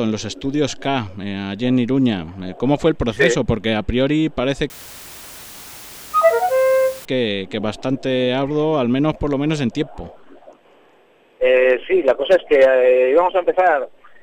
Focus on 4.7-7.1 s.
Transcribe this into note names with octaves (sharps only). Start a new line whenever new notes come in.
D#6
E5
A#4
F#5
C5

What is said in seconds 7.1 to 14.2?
que, que bastante arduo, al menos por lo menos en tiempo. Eh, sí, la cosa es que eh, íbamos a empezar,